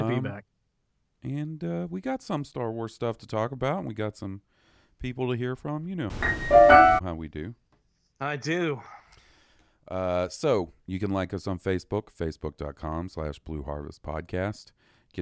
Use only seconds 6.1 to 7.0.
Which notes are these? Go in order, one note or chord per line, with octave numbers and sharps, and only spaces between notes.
A#6
D5 F5
E5 F#5 D6 E6 F#6 C#7